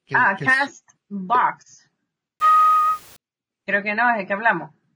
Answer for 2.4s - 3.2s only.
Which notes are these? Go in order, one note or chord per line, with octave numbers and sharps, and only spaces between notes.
D#6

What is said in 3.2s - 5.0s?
Creo que no, es el que hablamos.